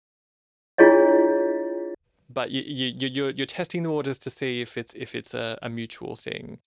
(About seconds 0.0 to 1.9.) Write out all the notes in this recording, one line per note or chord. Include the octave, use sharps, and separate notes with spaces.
D4 E4 F4 G#4 C#5 D#5